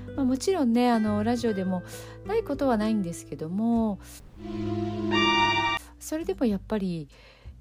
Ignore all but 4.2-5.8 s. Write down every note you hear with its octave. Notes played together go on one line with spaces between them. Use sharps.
G#2 E4 F4
E5 G5 A#5 D6 F#6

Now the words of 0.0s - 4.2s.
まあ、もちろんねあのラジオでもないことはないんですけども